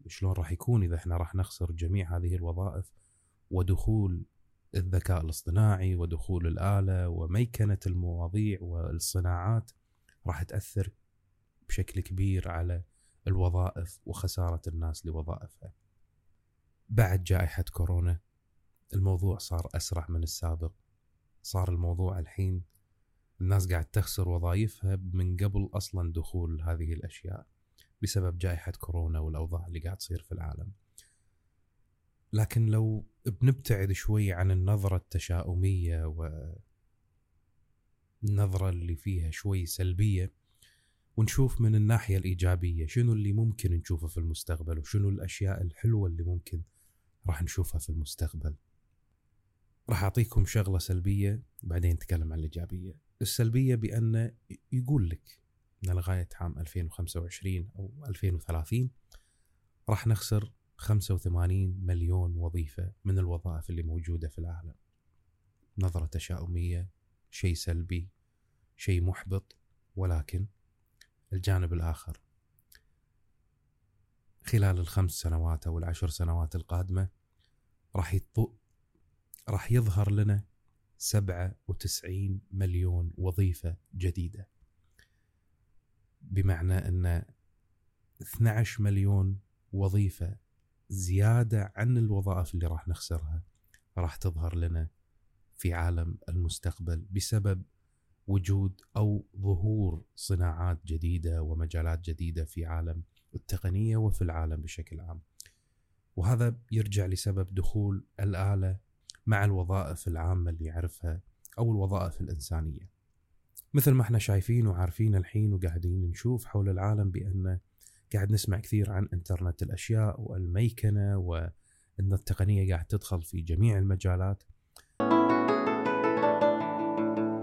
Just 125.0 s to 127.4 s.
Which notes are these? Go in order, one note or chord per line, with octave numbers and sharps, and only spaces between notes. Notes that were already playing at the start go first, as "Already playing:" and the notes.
Already playing: A2 B3 C#4
E3 E4
E3 F#4
A2 G#4
A2 A4
E3 B4
E3 A4
C#4
A2 D4
A2 D4
E3
E3
A2
A2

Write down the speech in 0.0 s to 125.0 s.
شلون راح يكون إذا إحنا راح نخسر جميع هذه الوظائف ودخول الذكاء الاصطناعي ودخول الآلة وميكنة المواضيع والصناعات راح تأثر بشكل كبير على الوظائف وخسارة الناس لوظائفها. بعد جائحة كورونا الموضوع صار أسرع من السابق. صار الموضوع الحين الناس قاعد تخسر وظائفها من قبل أصلا دخول هذه الأشياء بسبب جائحة كورونا والأوضاع اللي قاعد تصير في العالم. لكن لو بنبتعد شوي عن النظرة التشاؤمية والنظرة اللي فيها شوي سلبية ونشوف من الناحية الإيجابية شنو اللي ممكن نشوفه في المستقبل وشنو الأشياء الحلوة اللي ممكن راح نشوفها في المستقبل. راح أعطيكم شغلة سلبية بعدين نتكلم عن الإيجابية. السلبية بأن يقول لك أن لغاية عام 2025 أو 2030 راح نخسر 85 مليون وظيفة من الوظائف اللي موجودة في العالم. نظرة تشاؤمية شيء سلبي شيء محبط ولكن الجانب الآخر. خلال الخمس سنوات أو العشر سنوات القادمة راح راح يظهر لنا سبعة وتسعين مليون وظيفة جديدة. بمعنى أن 12 مليون وظيفة زيادة عن الوظائف اللي راح نخسرها راح تظهر لنا في عالم المستقبل بسبب وجود أو ظهور صناعات جديدة ومجالات جديدة في عالم التقنية وفي العالم بشكل عام. وهذا يرجع لسبب دخول الآلة مع الوظائف العامة اللي يعرفها أو الوظائف الإنسانية. مثل ما إحنا شايفين وعارفين الحين وقاعدين نشوف حول العالم بأن قاعد نسمع كثير عن إنترنت الأشياء والميكنة وإن التقنية قاعد تدخل في جميع المجالات